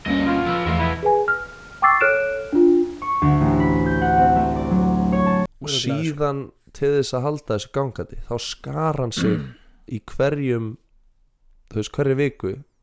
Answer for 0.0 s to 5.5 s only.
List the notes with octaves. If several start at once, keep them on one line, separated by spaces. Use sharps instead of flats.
D2 G2 G3 A#3 C#4 D#5
B2 F4
F3 A4 B4 E6
E2 E3 A3 E4 D#5 F5
B2 B3 E4
G#4 B4 G#5
F6
G5 C#6 D6 E6 A6 C7
A4 C#5 F6 F#6 D7 E7
D4 F4
C#6
D2
A1
B5
G6
F#5
C4
A3
D5
F#3
C#5
A5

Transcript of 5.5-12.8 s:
og síðan til þess að halda þessu gangandi þá skar hann sig í hverjum þú veist, hverju viku